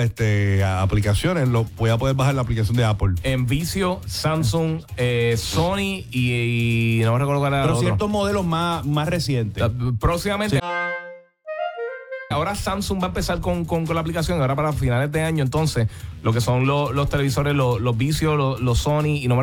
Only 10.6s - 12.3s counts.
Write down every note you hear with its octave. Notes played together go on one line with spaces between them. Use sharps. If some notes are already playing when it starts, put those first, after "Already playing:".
Already playing: F3
C5
D#5
F5
A#4
C5
C5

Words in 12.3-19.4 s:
ahora Samsung va a empezar con, con- con la aplicación, ahora para finales de año, entonces, lo que son los, los televisores, los, los Vizio, los, los Sony, y no me